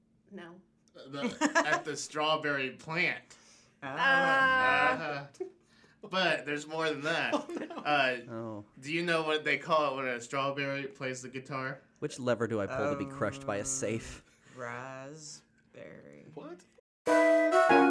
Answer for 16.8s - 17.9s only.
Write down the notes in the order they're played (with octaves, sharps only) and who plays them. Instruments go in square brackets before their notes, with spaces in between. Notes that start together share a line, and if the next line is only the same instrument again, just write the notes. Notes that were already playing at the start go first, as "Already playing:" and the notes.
[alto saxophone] D#4 [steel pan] B4 [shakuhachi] E5
[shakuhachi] F#4 [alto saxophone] E5
[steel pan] C#4 F4 G#5 [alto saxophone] A#4